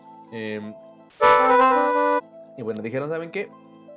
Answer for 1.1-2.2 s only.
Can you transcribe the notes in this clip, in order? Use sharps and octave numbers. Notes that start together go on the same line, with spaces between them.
A4 B4 D5
C4
B4
C4 C5
D4 B4
D4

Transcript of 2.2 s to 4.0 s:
y bueno, dijeron, ¿saben qué?